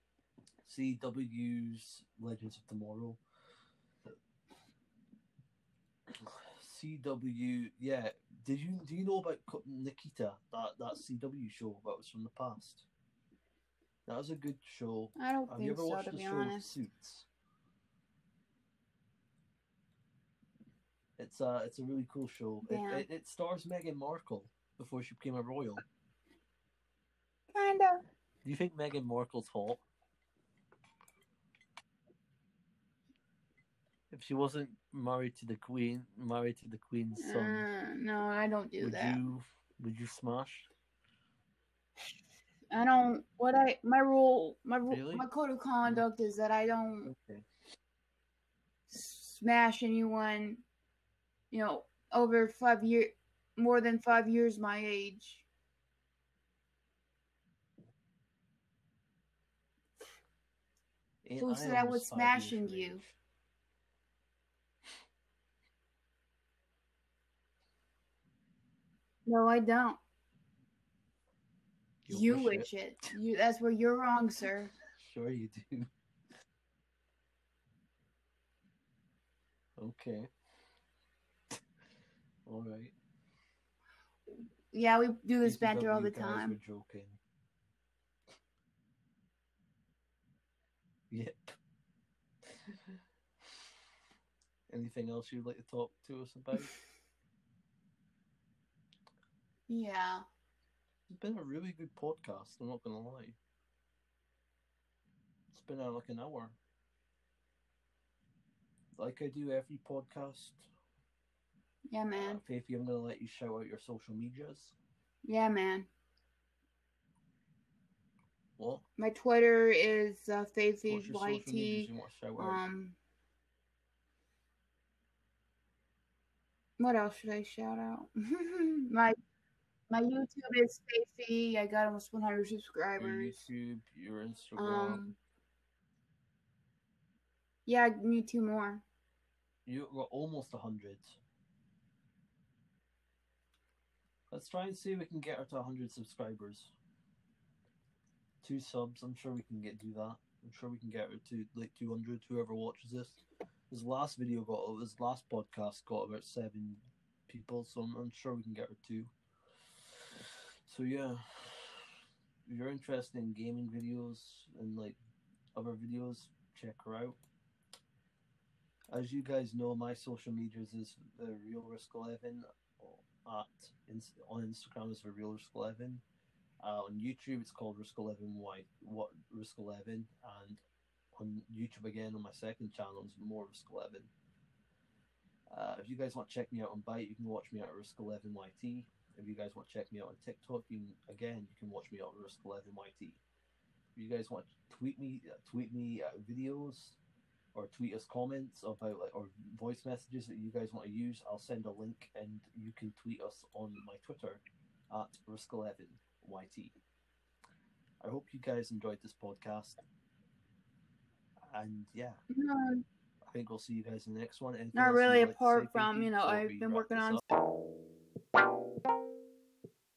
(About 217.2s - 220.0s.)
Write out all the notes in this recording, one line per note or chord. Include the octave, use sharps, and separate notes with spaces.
E2 D#3 A5
B2 A#3 D4 F4 G4
C4 A#4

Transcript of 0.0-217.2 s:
CW's Legends of Tomorrow. CW, yeah. Did you do you know about Nikita? That that CW show that was from the past. That was a good show. I don't Have you think ever so, watched to the be show honest. Suits? It's a it's a really cool show. It, it, it stars Meghan Markle before she became a royal. Kinda. Do you think Meghan Markle's hot? If she wasn't married to the queen, married to the queen's son, Uh, no, I don't do would that. you would you smash? I don't. What I my rule, my rule, Really? my code of conduct is that I don't Okay. smash anyone. You know, over five year, more than five years my age. Who said I was almost five years smashing you? age? No, I don't. You You, wish wish it. You. That's where you're wrong, sir. Sure you do. Okay. All right. Yeah, we do this banter all the guys were time. joking. Yep. Anything else you'd like to talk to us about? Yeah. It's been a really good podcast, I'm not gonna lie. It's been uh, like an hour. Like I do every podcast. Yeah, man. Uh, Faiffy, I'm gonna let you shout out your social medias. Yeah, man. What? My Twitter is uh, What's your social medias FaiffyYT. you want to shout out? Um, what else should I shout out? my my YouTube is Faiffy. I got almost 100 your subscribers. YouTube, your Instagram. Um, yeah, me two more. You got almost a hundred. Let's try and see if we can get her to hundred subscribers. Two subs. I'm sure we can get do that. I'm sure we can get her to like two hundred. Whoever watches this, His last video got his last podcast got about seven people, so I'm, I'm sure we can get her too. So yeah, if you're interested in gaming videos and like other videos, check her out. As you guys know, my social medias is the Real Risk Eleven at on Instagram is the Real Risk Eleven. Uh, on YouTube, it's called Risk Eleven White What Risk Eleven, and on YouTube again on my second channel is more Risk Eleven. Uh, if you guys want to check me out on Byte, you can watch me at Risk Eleven YT. If you guys want to check me out on TikTok, you again you can watch me at Risk Eleven YT. If you guys want to tweet me, uh, tweet me uh, videos or tweet us comments about like or voice messages that you guys want to use, I'll send a link and you can tweet us on my Twitter at Risk11YT. I hope you guys enjoyed this podcast. And yeah, I think we'll see you guys in the next one. Anything not really. you'd like Apart from you know, I've been working on?